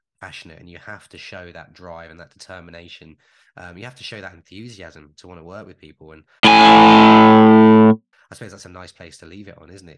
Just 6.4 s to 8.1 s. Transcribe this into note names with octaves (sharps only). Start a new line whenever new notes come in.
A2 G#5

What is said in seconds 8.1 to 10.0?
i suppose that's a nice place to leave it on isn't it?